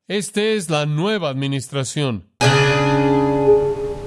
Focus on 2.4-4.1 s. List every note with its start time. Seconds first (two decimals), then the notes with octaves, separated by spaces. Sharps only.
2.41 C#3 D4 G#4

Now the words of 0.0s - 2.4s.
Esta es la nueva administración.